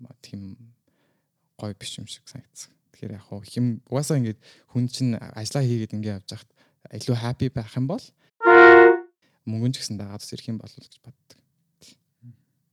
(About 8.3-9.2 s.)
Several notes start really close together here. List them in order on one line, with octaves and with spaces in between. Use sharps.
A#4 F4 F#4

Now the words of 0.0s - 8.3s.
тийм гоё биш юм шиг санагдсан. Тэгэхээр яг хэм угаасаа ингэж хүн чинь ажиллаа хийгээд ингэ явж хахад илүү happy байх юм бол